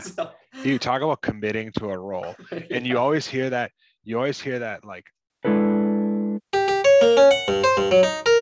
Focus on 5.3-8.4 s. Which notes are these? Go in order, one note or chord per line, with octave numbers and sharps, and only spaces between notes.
G#3 D4 E4 A4 B4
G4
G4
C#5
A#3
C#4
F#5
G2
C5
G2
F#3
D#4
A#4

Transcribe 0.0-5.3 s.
So- you talk about committing to a role and you always hear that you always hear that like